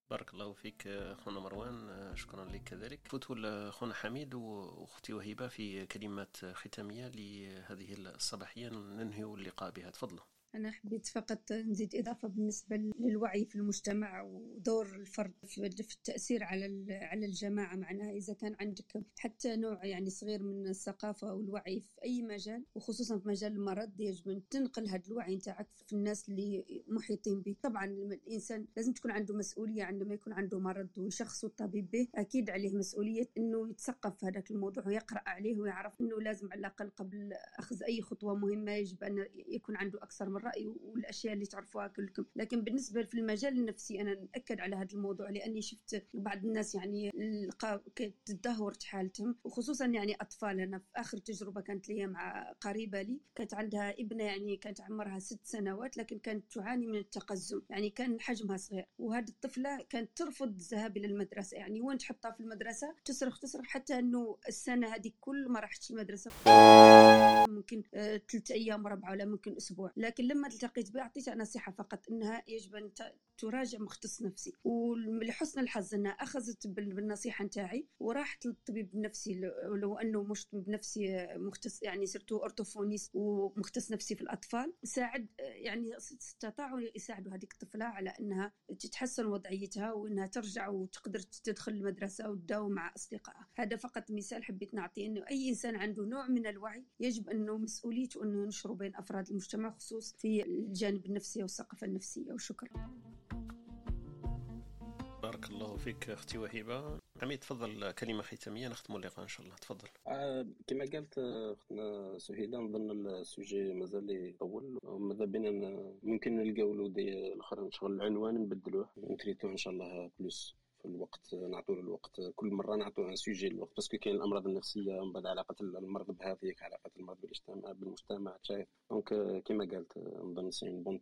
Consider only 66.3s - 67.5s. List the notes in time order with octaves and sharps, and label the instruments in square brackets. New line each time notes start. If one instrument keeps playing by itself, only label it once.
[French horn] A2 [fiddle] G#5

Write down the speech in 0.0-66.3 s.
بارك الله فيك خونا مروان شكرا لك كذلك. فوتوا لخونا حميد وأختي وهبه في كلمات ختامية لهذه الصباحية ننهي اللقاء بها. تفضلوا. أنا حبيت فقط نزيد إضافة بالنسبة للوعي في المجتمع ودور الفرد في التأثير على على الجماعة. معناها إذا كان عندك حتى نوع يعني صغير من الثقافة والوعي في أي مجال وخصوصا في مجال المرض يجب أن تنقل هذا الوعي. نتاعك في الناس اللي محيطين به طبعا الإنسان لازم تكون عنده مسؤولية عندما يكون عنده مرض وشخص الطبيب به أكيد عليه مسؤولية أنه يتثقف في هذاك الموضوع ويقرأ عليه ويعرف أنه لازم على الأقل قبل أخذ أي خطوة مهمة يجب أن يكون عنده أكثر الرأي والأشياء اللي تعرفوها كلكم. لكن بالنسبة في المجال النفسي أنا نأكد على هذا الموضوع لأني شفت بعض الناس يعني تدهورت حالتهم وخصوصا يعني أطفال. أنا في آخر تجربة كانت لي مع قريبة لي كانت عندها ابنة يعني كانت عمرها ست سنوات لكن كانت تعاني من التقزم. يعني كان حجمها صغير. وهذه الطفلة كانت ترفض الذهاب إلى المدرسة. يعني وين تحطها في المدرسة؟ تصرخ تصرخ حتى إنه السنة هذه كل ما رحت المدرسة